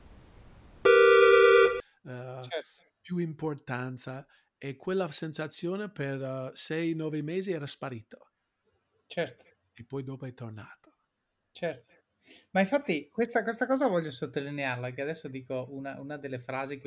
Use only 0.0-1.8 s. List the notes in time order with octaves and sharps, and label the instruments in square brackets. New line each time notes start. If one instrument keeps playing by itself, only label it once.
[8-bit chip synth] G4 A#4 B4